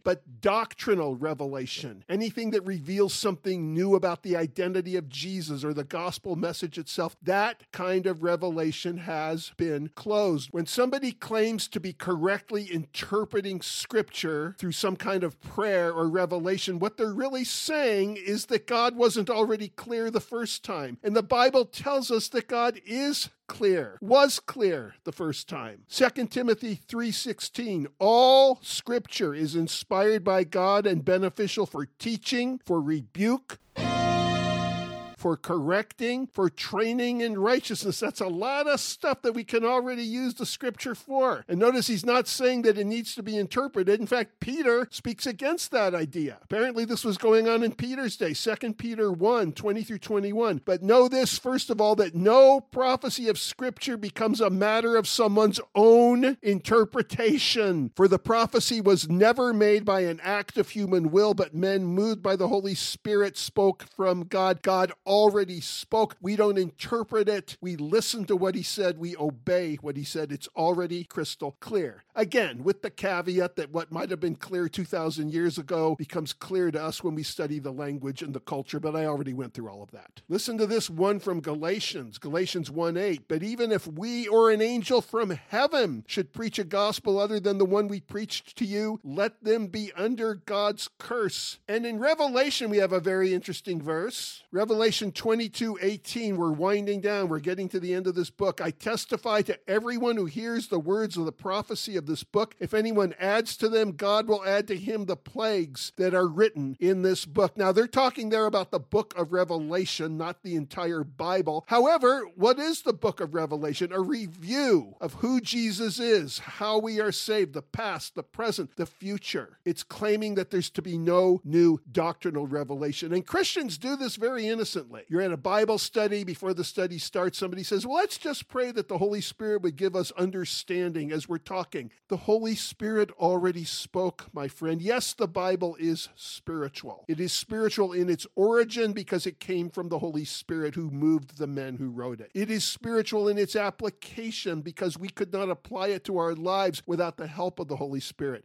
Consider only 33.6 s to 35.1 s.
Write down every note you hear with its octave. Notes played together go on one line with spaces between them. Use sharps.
A#1 F2 F4 D#5